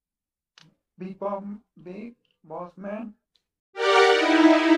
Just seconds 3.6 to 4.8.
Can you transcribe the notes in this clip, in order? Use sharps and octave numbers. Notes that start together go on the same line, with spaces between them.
G4 A#4 D5 F#5
D#4 E4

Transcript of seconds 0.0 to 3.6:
Big, Bomb, Big Boss Man.